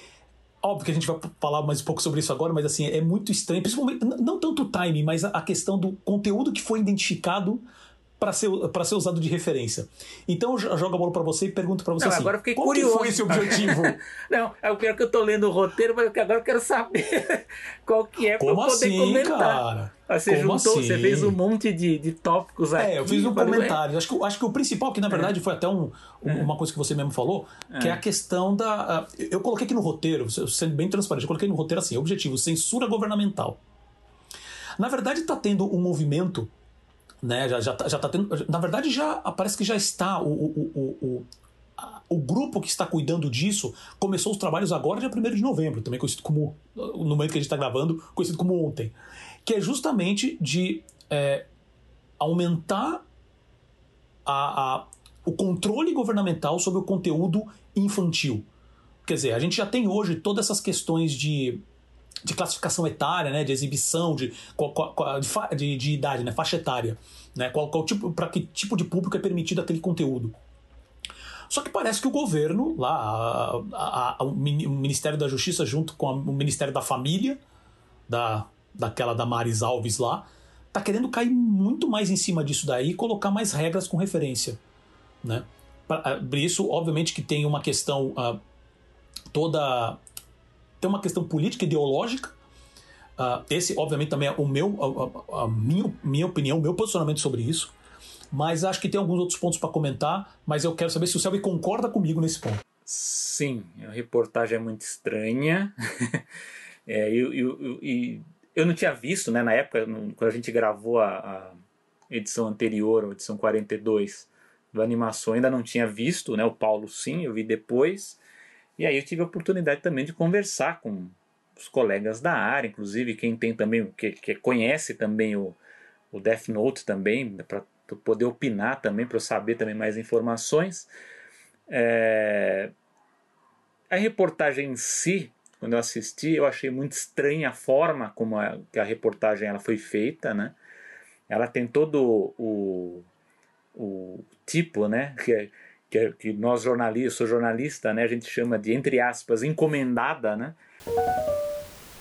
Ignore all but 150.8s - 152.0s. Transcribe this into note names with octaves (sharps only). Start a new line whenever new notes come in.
A#4
F#5
F#5
D#5
D5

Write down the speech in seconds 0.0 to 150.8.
óbvio que a gente vai falar mais um pouco sobre isso agora, mas assim, é muito estranho, principalmente não tanto o time, mas a questão do conteúdo que foi identificado para ser, ser usado de referência. Então eu jogo a bola para você e pergunto para você não, assim, agora fiquei qual curioso. foi esse objetivo? não, é o pior que eu tô lendo o roteiro, mas agora eu quero saber qual que é para poder assim, comentar. Cara? Você Como juntou, assim? você fez um monte de, de tópicos aqui. É, eu fiz um falei, comentário. Acho que, acho que o principal, que na verdade foi até um, um- uma coisa que você mesmo falou, que é a questão da. ah, Eu coloquei aqui no roteiro, sendo bem transparente, eu coloquei no roteiro assim: objetivo, censura governamental. Na verdade, está tendo um movimento, né? Já, já, tá, já tá tendo. Na verdade, já parece que já está o, o, o, o, o grupo que está cuidando disso começou os trabalhos agora, dia 1 de novembro, também conhecido como. No momento que a gente está gravando, conhecido como ontem. Que é justamente de é, aumentar a, a- o controle governamental sobre o conteúdo infantil. Quer dizer, a gente já tem hoje todas essas questões de, de classificação etária, né, de exibição, de, de, de- de idade, né, faixa etária, né, qual, qual tipo, para que tipo de público é permitido aquele conteúdo. Só que parece que o governo, lá, a- a- a- o Mini- o Ministério da Justiça, junto com o Ministério da Família, da, daquela da Maris Alves lá, tá querendo cair muito mais em cima disso daí e colocar mais regras com referência. Né? Pra- ah, isso, obviamente, que tem uma questão ah, toda. Tem uma questão política, ideológica. Ah, esse, obviamente, também é o meu, a, a- a minha, minha opinião, o meu posicionamento sobre isso. Mas acho que tem alguns outros pontos para comentar. Mas eu quero saber se o Selby concorda comigo nesse ponto. Sim, a reportagem é muito estranha. é, eu, eu, eu, eu não tinha visto, né, na época, quando a gente gravou a, a edição anterior, a edição 42 do Animação, ainda não tinha visto, né, o Paulo sim, eu vi depois. E aí eu tive a oportunidade também de conversar com os colegas da área, inclusive quem tem também, que, que conhece também o, o Death Note também, para poder opinar também, para eu saber também mais informações. É, A reportagem em si, quando eu assisti, eu achei muito estranha a forma como a, a reportagem ela foi feita, né? Ela tem todo o, o tipo, né? Que, é- que, é- que nós jornalistas, sou jornalista, né? A gente chama de, entre aspas, encomendada, né?